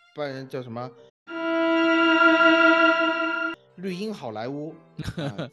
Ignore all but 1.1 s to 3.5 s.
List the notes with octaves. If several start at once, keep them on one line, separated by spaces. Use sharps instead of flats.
E4 F6